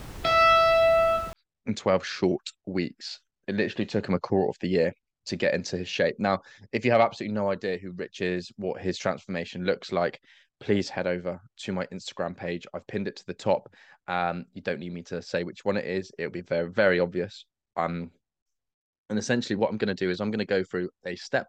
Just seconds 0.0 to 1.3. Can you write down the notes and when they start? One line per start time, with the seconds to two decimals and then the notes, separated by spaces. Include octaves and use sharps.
0.25 E5